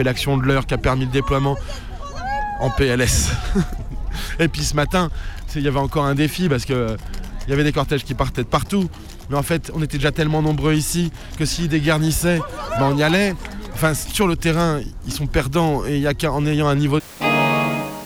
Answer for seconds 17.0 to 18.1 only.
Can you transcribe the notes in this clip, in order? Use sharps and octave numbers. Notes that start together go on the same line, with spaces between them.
D3 E3 G3 A#3 C#4 D#4 G#4